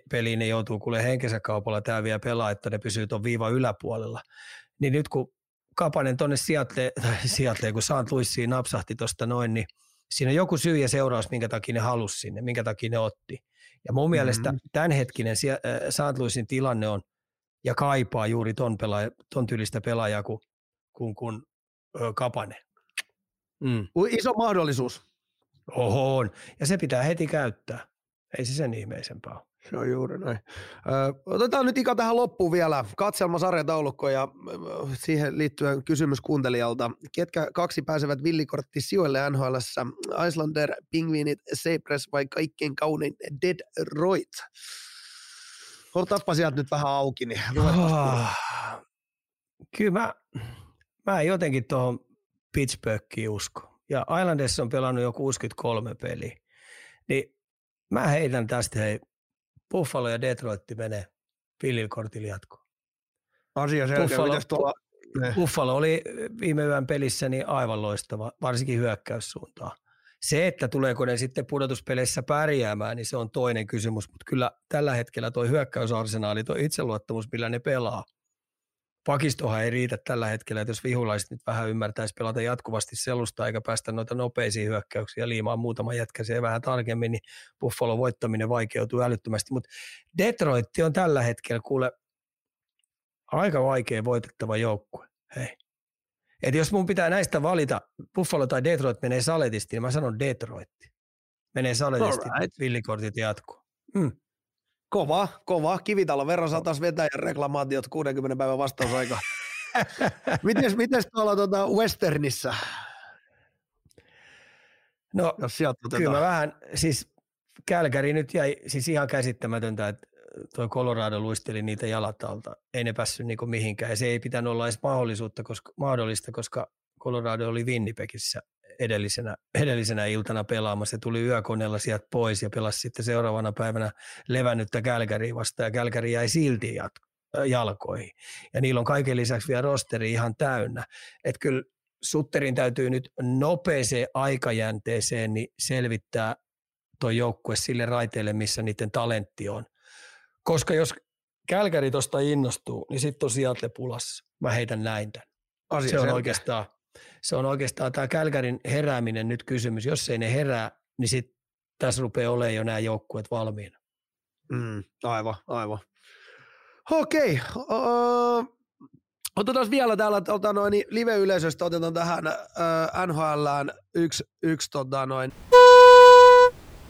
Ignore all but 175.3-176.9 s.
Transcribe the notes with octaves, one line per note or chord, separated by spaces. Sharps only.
B4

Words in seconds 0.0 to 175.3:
peliä, ne joutuu kuule henkensä kaupalla tämä vielä pelaa, että ne pysyy tuon viivan yläpuolella. Niin nyt kun Kapanen tuonne Seattle, Seattle, kun St. Louisiin napsahti tuosta noin, niin siinä on joku syy ja seuraus, minkä takia ne halusi sinne, minkä takia ne otti. Ja mun mielestä mm-hmm. tämänhetkinen äh, St. Louisin tilanne on ja kaipaa juuri ton, pelaaja, ton tyylistä pelaajaa kuin, kuin ö, Kapane. Mm. Iso mahdollisuus. Oho, ja se pitää heti käyttää. Ei se sen ihmeisempää ole. Se on juuri näin. Ö, otetaan nyt Ika tähän loppuun vielä. Katselma sarjataulukko ja siihen liittyen kysymys kuuntelijalta. Ketkä kaksi pääsevät villikortti sijoille NHL? Islander, Pingvinit, Sabres vai kaikkein kaunein Detroit? Otappa sieltä nyt vähän auki, niin oh, Kyllä mä, mä jotenkin tuohon Pittsburghiin usko. Ja Islanders on pelannut jo 63 peliä. Niin Mä heitän tästä, hei, Buffalo ja Detroit menee Philly-kortilla jatkoon. Asia selkeä. Buffalo, tuolla... Buffalo oli viime yön pelissä niin aivan loistava, varsinkin hyökkäyssuuntaan. Se, että tuleeko ne sitten pudotuspeleissä pärjäämään, niin se on toinen kysymys, mutta kyllä tällä hetkellä tuo hyökkäysarsenaali, tuo itseluottamus, millä ne pelaa, pakistohan ei riitä tällä hetkellä, että jos vihulaiset nyt vähän ymmärtäisi pelata jatkuvasti selusta eikä päästä noita nopeisiin hyökkäyksiä liimaan muutama jätkä se vähän tarkemmin, niin Buffalo voittaminen vaikeutuu älyttömästi. Mutta Detroit on tällä hetkellä kuule aika vaikea voitettava joukkue. Hei. Et jos mun pitää näistä valita, Buffalo tai Detroit menee saletisti, niin mä sanon Detroit. Menee saletisti, right. villikortit jatkuu. Mm. Kova, kova. Kivitalon verran saataisiin vetää ja reklamaatiot 60 päivän vastausaika. mites, mites tuolla tuota Westernissa? No, Jos kyllä mä vähän, siis Kälkäri nyt jäi siis ihan käsittämätöntä, että tuo Colorado luisteli niitä jalat alta. Ei ne päässyt niinku mihinkään ja se ei pitänyt olla edes mahdollisuutta, koska, mahdollista, koska Colorado oli Winnipegissä edellisenä, edellisenä iltana pelaamassa ja tuli yökoneella sieltä pois ja pelasi sitten seuraavana päivänä levännyttä Kälkäriä vastaan ja Kälkäri jäi silti jat- jalkoihin. Ja niillä on kaiken lisäksi vielä rosteri ihan täynnä. Että kyllä Sutterin täytyy nyt nopeeseen aikajänteeseen niin selvittää tuo joukkue sille raiteelle, missä niiden talentti on. Koska jos Kälkäri tuosta innostuu, niin sitten on Seattle pulassa. Mä heitän näin tämän. Asia se on oikeastaan, se on oikeastaan tämä Kälkärin herääminen nyt kysymys. Jos ei ne herää, niin sitten tässä rupeaa olemaan jo nämä joukkueet valmiina. Mm, aivan, aivan. Okei, okay. Otetaan vielä täällä tota noin, niin live-yleisöstä, otetaan tähän äh, NHLään yksi, yksi tota noin,